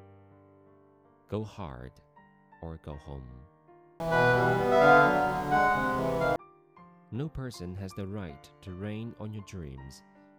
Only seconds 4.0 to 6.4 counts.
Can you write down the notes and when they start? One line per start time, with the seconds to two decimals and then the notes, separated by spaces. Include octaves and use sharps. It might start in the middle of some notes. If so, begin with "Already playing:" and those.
Already playing: E3
4.11 B2 B4
4.35 G3
4.58 B3
4.71 E5
4.81 D3 F5
5.04 F#3
5.28 D3
5.51 G#3 F#5
5.74 C3
5.97 E3
6.20 D#3 F5